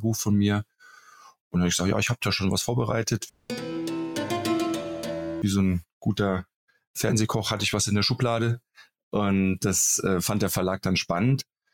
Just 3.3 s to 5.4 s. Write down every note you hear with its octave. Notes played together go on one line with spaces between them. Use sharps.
B3
E3 C4
C3
G#2 D4
F4
E3 F4
F4
E2 E4
E2 D4